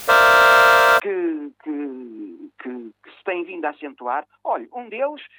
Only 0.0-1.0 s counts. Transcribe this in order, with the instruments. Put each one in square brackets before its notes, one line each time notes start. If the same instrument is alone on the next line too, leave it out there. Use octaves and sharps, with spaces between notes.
[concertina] A#4 C5 D5 E5 F5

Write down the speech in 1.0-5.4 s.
que, que, que, que, se têm vindo a acentuar. Olha, um deles,